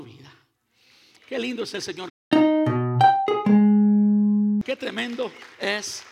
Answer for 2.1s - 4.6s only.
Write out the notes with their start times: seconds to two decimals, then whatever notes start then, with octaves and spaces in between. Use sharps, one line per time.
2.33 D#4
2.66 B2
3.01 G5
3.28 G#4
3.46 G#3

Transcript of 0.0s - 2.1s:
vida. Qué lindo es el Señor,